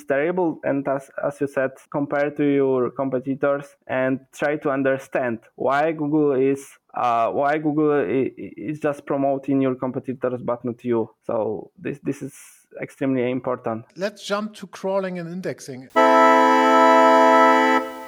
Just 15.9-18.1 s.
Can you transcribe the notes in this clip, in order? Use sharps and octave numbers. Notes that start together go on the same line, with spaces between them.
C4 E4 A4 E5 B5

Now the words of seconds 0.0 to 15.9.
terrible and as as you said compared to your competitors and try to understand why google is uh, why google is just promoting your competitors but not you. So this this is extremely important. Let's jump to crawling and indexing.